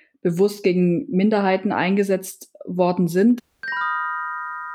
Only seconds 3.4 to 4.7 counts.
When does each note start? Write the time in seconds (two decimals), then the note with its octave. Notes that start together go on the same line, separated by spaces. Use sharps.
3.63 G6
3.68 A#6
3.72 B5
3.77 F6
3.81 D#6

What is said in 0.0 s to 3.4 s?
bewusst gegen Minderheiten eingesetzt worden sind.